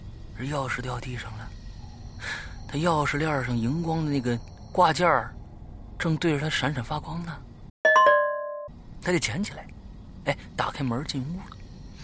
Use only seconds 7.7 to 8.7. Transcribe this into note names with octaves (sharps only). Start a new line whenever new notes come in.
D#5
C6
D5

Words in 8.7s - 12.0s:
他就捡起来，哎，打开门进屋了。